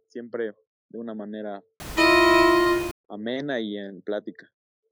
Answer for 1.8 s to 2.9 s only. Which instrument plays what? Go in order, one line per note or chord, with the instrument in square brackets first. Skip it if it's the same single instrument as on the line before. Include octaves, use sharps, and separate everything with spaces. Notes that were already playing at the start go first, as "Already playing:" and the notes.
[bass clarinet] E4 [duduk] F4 [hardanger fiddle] D#5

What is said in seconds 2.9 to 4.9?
amena y en plática.